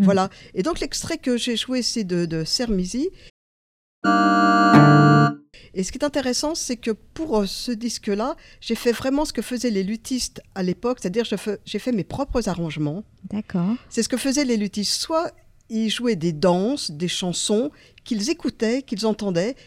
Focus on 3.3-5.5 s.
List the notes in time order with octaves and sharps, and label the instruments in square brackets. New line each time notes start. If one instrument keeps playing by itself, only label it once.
[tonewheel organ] G3 D4 D#4 [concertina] A#3 F6 F#6
[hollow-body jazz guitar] A2 D3 A3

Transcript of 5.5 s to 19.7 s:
Et ce qui est intéressant, c'est que pour euh, ce disque-là, j'ai fait vraiment ce que faisaient les luthistes à l'époque, c'est-à-dire j'ai fait mes propres arrangements. D'accord. C'est ce que faisaient les luthistes. Soit ils jouaient des danses, des chansons qu'ils écoutaient, qu'ils entendaient.